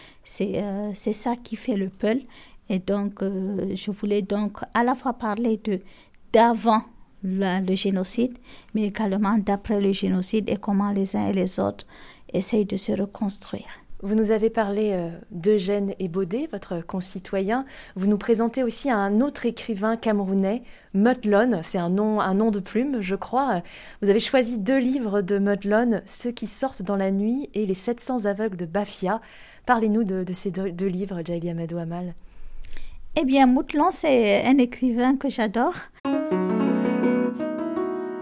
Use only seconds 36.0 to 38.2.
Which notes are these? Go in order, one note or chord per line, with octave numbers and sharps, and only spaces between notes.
C#4
D#4
F#3
A3
C#4
B3
B3
B3
D#4
E4
F#4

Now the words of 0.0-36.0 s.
c'est euh, ça qui fait le Peul. Et donc, euh, je voulais donc à la fois parler d'avant le génocide, mais également d'après le génocide et comment les uns et les autres essayent de se reconstruire. Vous nous avez parlé euh, d'Eugène Ebodé, votre concitoyen. Vous nous présentez aussi un autre écrivain camerounais, Mutlon. C'est un nom, un nom de plume, je crois. Vous avez choisi deux livres de Mutlon, Ceux qui sortent dans la nuit et Les 700 aveugles de Bafia. Parlez-nous de, ces deux, livres, Jaili Amadou Amal. Eh bien, Mutlon, c'est un écrivain que j'adore.